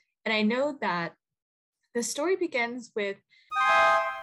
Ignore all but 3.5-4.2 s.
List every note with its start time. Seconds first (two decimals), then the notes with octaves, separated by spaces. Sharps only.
3.51 D#6
3.56 G5
3.60 C6
3.65 G#5
3.69 E5